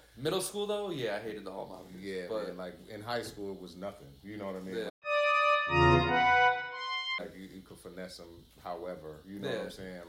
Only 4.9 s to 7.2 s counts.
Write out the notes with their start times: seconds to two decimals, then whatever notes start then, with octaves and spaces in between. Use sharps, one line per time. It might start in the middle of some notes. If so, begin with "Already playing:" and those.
5.04 D5 D#6
5.69 E2 C#3 F4 A#5 D#6
6.08 B4 F#5
6.72 C6